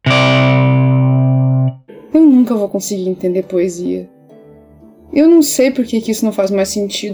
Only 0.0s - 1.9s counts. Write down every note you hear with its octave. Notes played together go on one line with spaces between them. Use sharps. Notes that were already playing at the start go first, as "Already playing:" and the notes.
C3 D5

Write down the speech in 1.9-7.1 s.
Eu nunca vou conseguir entender poesia. Eu não sei por que, que isso não faz mais sentido.